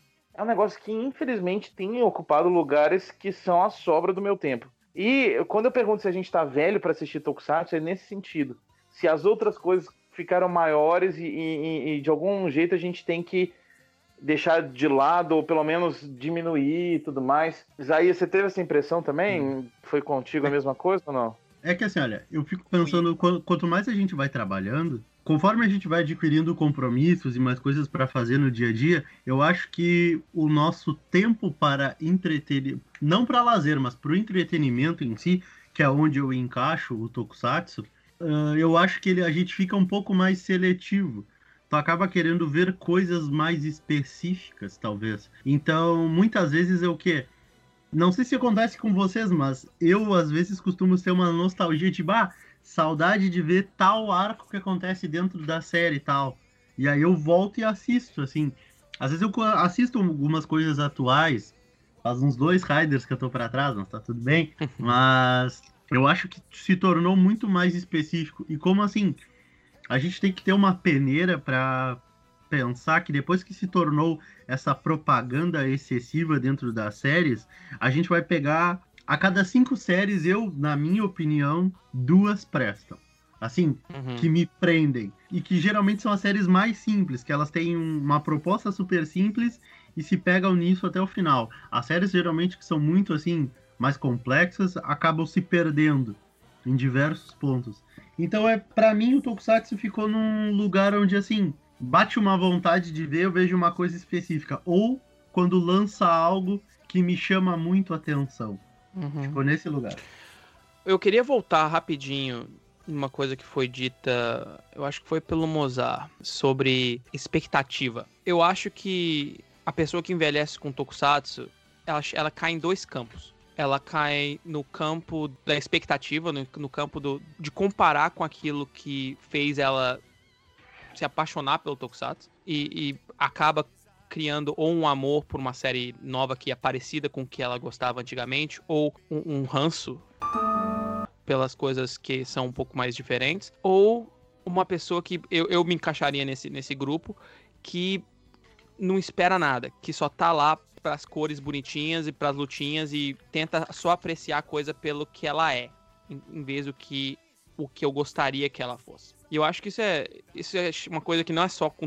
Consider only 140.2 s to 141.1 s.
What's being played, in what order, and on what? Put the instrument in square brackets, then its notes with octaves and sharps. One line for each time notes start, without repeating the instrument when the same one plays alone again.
[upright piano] D6
A3 D#6
G2
G2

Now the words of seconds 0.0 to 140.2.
é um negócio que infelizmente tem ocupado lugares que são a sobra do meu tempo. E quando eu pergunto se a gente tá velho para assistir Tokusatsu, é nesse sentido. Se as outras coisas ficaram maiores e, e, e de algum jeito a gente tem que deixar de lado ou pelo menos diminuir e tudo mais. Isaías, você teve essa impressão também? Hum. Foi contigo a mesma coisa ou não? É que assim, olha, eu fico pensando, quanto mais a gente vai trabalhando, conforme a gente vai adquirindo compromissos e mais coisas para fazer no dia a dia, eu acho que o nosso tempo para entreter, não para lazer, mas para o entretenimento em si, que é onde eu encaixo o tokusatsu, uh, eu acho que ele, a gente fica um pouco mais seletivo. Tu acaba querendo ver coisas mais específicas, talvez. Então, muitas vezes é o que? Não sei se acontece com vocês, mas eu às vezes costumo ter uma nostalgia de, tipo, ah, saudade de ver tal arco que acontece dentro da série e tal. E aí eu volto e assisto, assim. Às vezes eu assisto algumas coisas atuais. Faz uns dois Riders que eu tô para trás, mas tá tudo bem. Mas eu acho que se tornou muito mais específico. E como assim, a gente tem que ter uma peneira para pensar que depois que se tornou essa propaganda excessiva dentro das séries, a gente vai pegar a cada cinco séries, eu, na minha opinião, duas prestam. Assim, uhum. que me prendem. E que geralmente são as séries mais simples, que elas têm uma proposta super simples e se pegam nisso até o final. As séries geralmente que são muito assim, mais complexas, acabam se perdendo em diversos pontos. Então é para mim o Tokusatsu ficou num lugar onde assim, bate uma vontade de ver, eu vejo uma coisa específica ou quando lança algo que me chama muito a atenção. Uhum. Ficou nesse lugar. Eu queria voltar rapidinho uma coisa que foi dita, eu acho que foi pelo Mozart, sobre expectativa. Eu acho que a pessoa que envelhece com Tokusatsu, ela, ela cai em dois campos. Ela cai no campo da expectativa, no, no campo do, de comparar com aquilo que fez ela se apaixonar pelo Tokusatsu e, e acaba criando ou um amor por uma série nova que é parecida com o que ela gostava antigamente, ou um, um ranço